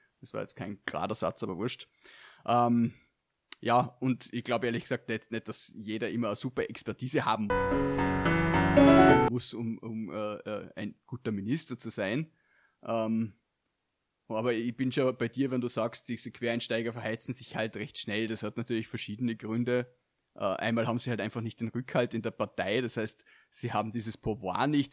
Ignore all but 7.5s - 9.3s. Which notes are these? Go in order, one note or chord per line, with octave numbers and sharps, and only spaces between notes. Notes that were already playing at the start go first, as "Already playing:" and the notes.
Already playing: F#2 B4
C#3
F#2
E3
F#2
C#3 C#4
E4
F#4
B2 A4